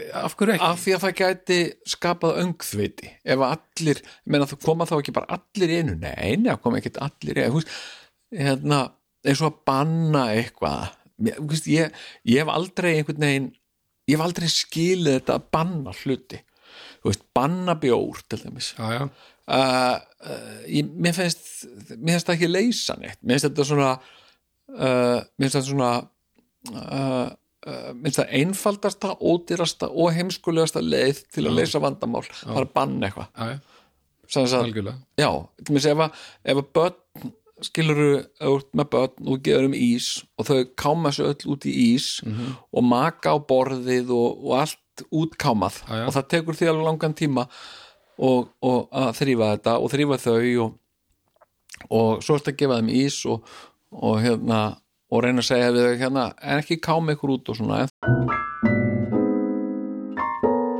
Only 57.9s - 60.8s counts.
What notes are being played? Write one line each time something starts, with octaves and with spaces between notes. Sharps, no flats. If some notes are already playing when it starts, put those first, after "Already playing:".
C2 B3 F4 E5 F#6
D6 E6 G#6 C7
A#1 G#2 B2 D5 B6
G#3 B3 C4 D#4 G#4
A#5 C6 C#6 A6
B3 A4 A#4 C#5 G#5 A#5